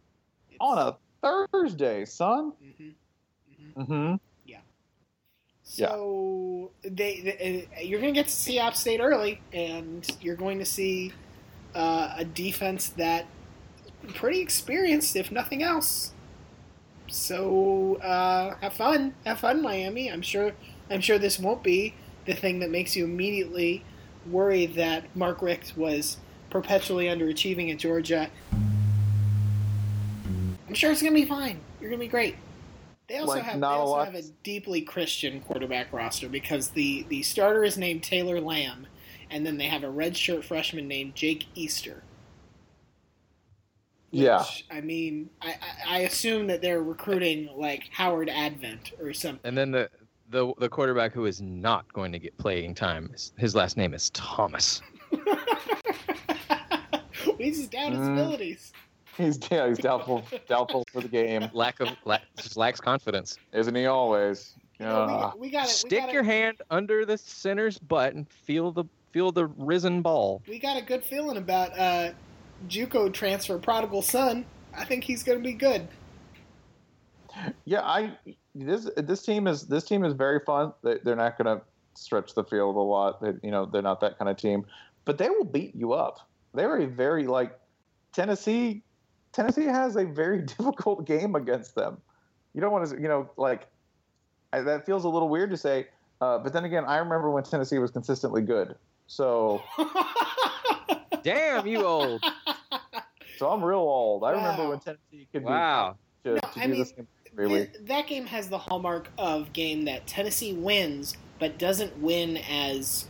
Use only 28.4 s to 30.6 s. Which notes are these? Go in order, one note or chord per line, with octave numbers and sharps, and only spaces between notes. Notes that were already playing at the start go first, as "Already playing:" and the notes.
G#2
F#2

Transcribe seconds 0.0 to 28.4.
On a Thursday, son. Mhm. Mhm. Mm-hmm. Yeah. So they, they uh, you're going to get to see App State early, and you're going to see uh, a defense that pretty experienced, if nothing else. So uh, have fun, have fun, Miami. I'm sure. I'm sure this won't be the thing that makes you immediately worry that Mark Richt was perpetually underachieving at Georgia.